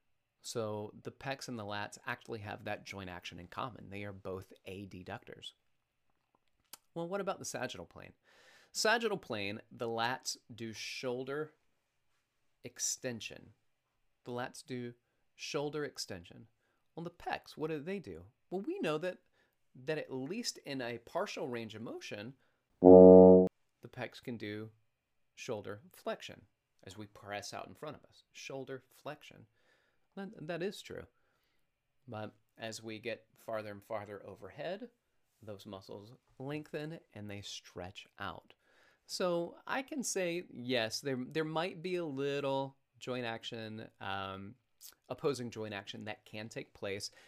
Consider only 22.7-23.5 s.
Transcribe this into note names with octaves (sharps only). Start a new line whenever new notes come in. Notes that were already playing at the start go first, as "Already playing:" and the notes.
F#2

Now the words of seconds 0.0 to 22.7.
So the pecs and the lats actually have that joint action in common. They are both adductors. Well, what about the sagittal plane? Sagittal plane, the lats do shoulder extension. The lats do shoulder extension. On the pecs, what do they do? Well, we know that that at least in a partial range of motion,